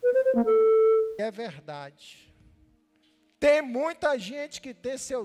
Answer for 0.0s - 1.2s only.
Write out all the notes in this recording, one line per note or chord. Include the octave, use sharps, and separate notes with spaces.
B4
C5
C5
A#3
A4